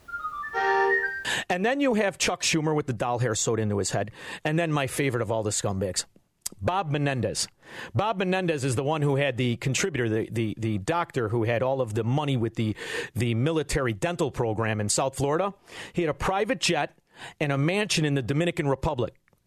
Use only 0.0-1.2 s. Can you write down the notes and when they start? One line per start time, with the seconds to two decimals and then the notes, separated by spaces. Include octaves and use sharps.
0.08 F6
0.19 D#6
0.32 D6
0.43 A6
0.54 G4 A#4 A#6
0.67 A6
0.79 A6
0.90 A#6
1.02 G6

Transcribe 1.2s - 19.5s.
And then you have Chuck Schumer with the doll hair sewed into his head. And then my favorite of all the scumbags, Bob Menendez. Bob Menendez is the one who had the contributor, the, the, the doctor who had all of the money with the, the military dental program in South Florida. He had a private jet and a mansion in the Dominican Republic.